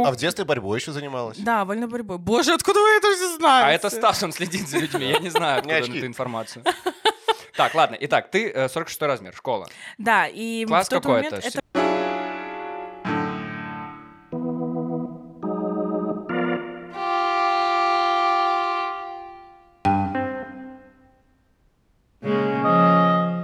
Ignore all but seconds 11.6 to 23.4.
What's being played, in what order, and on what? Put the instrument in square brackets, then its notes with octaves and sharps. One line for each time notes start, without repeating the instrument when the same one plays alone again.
[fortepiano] F#3 C#4 D4 E4 F4 G#4
F#2 A2 D3
[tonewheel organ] E3 B3
F#3 G#3 D#4
F3 B3 F4 A#4 D5 F5
[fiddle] F4 G4
[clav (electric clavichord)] G2 [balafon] G5
[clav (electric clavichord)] C4
[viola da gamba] C#3 G#3 A#3 [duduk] C#4
[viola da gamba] F3 [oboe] D#5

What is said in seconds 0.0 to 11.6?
А в детстве борьбой еще занималась? Да, вольной борьбой. Боже, откуда вы это все знаете? А это Стас, он следит за людьми. Я не знаю, откуда эту информацию. Так, ладно. Итак, ты э, 46 размер, школа. Да, и Класс в тот какой момент это?